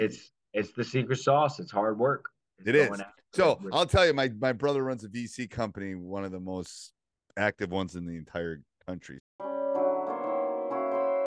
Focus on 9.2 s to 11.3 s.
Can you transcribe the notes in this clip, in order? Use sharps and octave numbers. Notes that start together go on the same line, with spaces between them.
G3 C#4
D3 F#3 E4
A#3 B3 C5 C#5
D#3 E4
C#4 E4 F#4 F5
C5 C#5 B5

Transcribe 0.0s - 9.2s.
It's it's the secret sauce. It's hard work. It's It is. So with- I'll tell you, my my brother runs a VC company, one of the most active ones in the entire country.